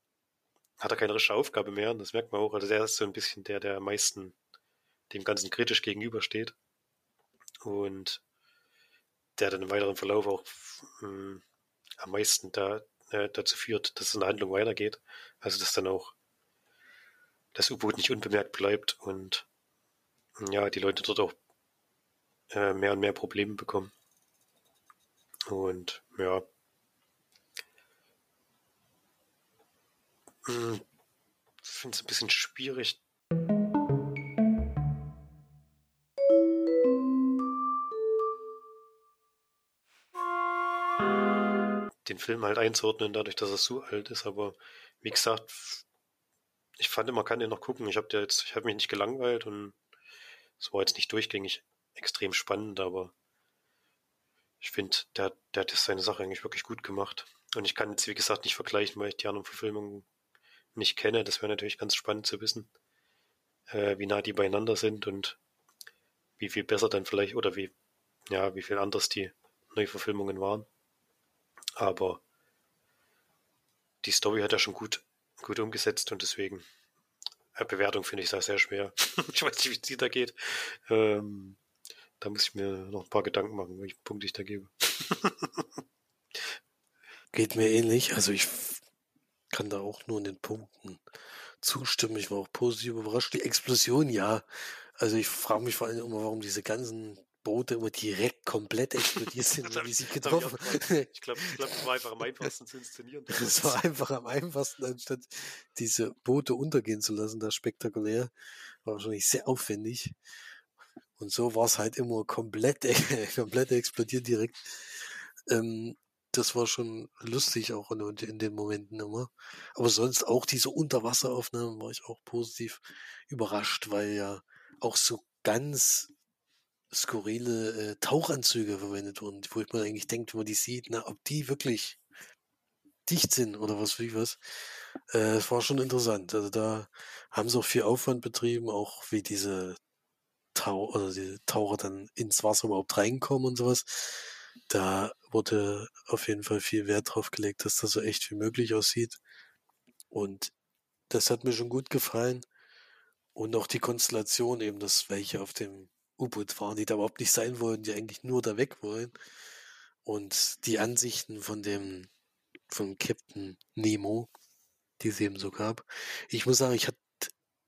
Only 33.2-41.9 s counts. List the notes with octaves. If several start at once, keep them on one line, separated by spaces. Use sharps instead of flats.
E3
G#3
D4
C#3
C#7
A3
C#2
D3
C#5
E4
B4
C4
D6
A4
D6
F4 C6 C#6
G#3 B3 G4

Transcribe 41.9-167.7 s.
den Film halt einzuordnen, dadurch, dass er so alt ist, aber wie gesagt, ich fand, man kann den noch gucken. Ich habe jetzt, ich habe mich nicht gelangweilt und es war jetzt nicht durchgängig extrem spannend, aber ich finde, der, der hat seine Sache eigentlich wirklich gut gemacht. Und ich kann jetzt, wie gesagt, nicht vergleichen, weil ich die anderen Verfilmungen nicht kenne. Das wäre natürlich ganz spannend zu wissen, äh, wie nah die beieinander sind und wie viel besser dann vielleicht oder wie, ja, wie viel anders die Neuverfilmungen waren. Aber die Story hat er schon gut, gut umgesetzt und deswegen äh, Bewertung finde ich da sehr schwer. ich weiß nicht, wie es dir da geht. Ähm, da muss ich mir noch ein paar Gedanken machen, welchen Punkt ich da gebe. Geht mir ähnlich. Also ich kann da auch nur in den Punkten zustimmen. Ich war auch positiv überrascht. Die Explosion, ja. Also ich frage mich vor allem immer, warum diese ganzen Boote immer direkt komplett explodiert sind, wie sie getroffen Ich glaube, ich glaub, das war einfach am einfachsten zu inszenieren. Das war einfach am einfachsten, anstatt diese Boote untergehen zu lassen. Das spektakulär. War wahrscheinlich sehr aufwendig. Und so war es halt immer komplett, komplett explodiert direkt. Ähm, das war schon lustig auch in, in, den Momenten immer. Aber sonst auch diese Unterwasseraufnahmen war ich auch positiv überrascht, weil ja auch so ganz skurrile äh, Tauchanzüge verwendet wurden, wo ich mir eigentlich denkt, wenn man die sieht, na, ob die wirklich dicht sind oder was wie was. Äh, es war schon interessant. Also da haben sie auch viel Aufwand betrieben, auch wie diese Tau oder die Taucher dann ins Wasser überhaupt reinkommen und sowas. Da wurde auf jeden Fall viel Wert drauf gelegt, dass das so echt wie möglich aussieht. Und das hat mir schon gut gefallen. Und auch die Konstellation eben, dass welche auf dem U-Boot waren, die da überhaupt nicht sein wollen, die eigentlich nur da weg wollen. Und die Ansichten von dem, von Captain Nemo, die es eben so gab. Ich muss sagen, ich hatte